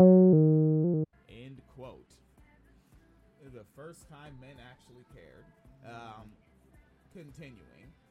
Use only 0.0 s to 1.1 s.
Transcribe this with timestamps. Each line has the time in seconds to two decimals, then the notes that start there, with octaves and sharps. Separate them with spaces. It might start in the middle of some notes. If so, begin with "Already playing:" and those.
Already playing: F#3
0.33 D#3
0.84 F3
0.93 D#3